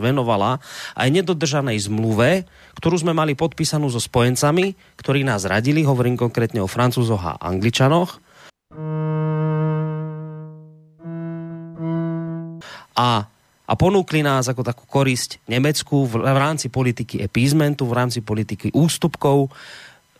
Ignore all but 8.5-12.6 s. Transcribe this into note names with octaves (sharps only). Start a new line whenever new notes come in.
D#3
E3
E3